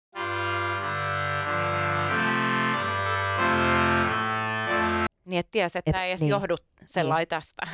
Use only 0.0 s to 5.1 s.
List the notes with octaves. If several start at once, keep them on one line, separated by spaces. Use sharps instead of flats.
G2 G3 F4
G2 D3 G3
G2 D3 F3
C3 F3 A3 G4
G2 G3 D5
A4
F2 C3 F3 A3 C5
A2 A3
F2 F3 A3 D5